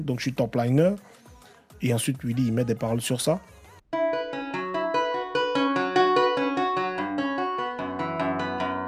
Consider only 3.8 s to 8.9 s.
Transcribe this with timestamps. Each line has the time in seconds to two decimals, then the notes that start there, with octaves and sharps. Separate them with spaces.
3.93 E4
4.13 B4
4.33 C#4
4.54 F#3
4.74 E4
4.94 B4
5.14 F#4
5.35 B4
5.55 C#4
5.76 F#3
5.96 F#4
6.16 B4
6.37 C#4
6.57 F#4
6.77 F#3
6.98 G2
7.18 C#4
7.38 F#4
7.58 B3
7.79 F#2
7.99 E3
8.19 F#2
8.39 B3
8.60 F#2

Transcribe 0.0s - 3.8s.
Donc, je suis top liner. Et ensuite, Willy, il met des paroles sur ça.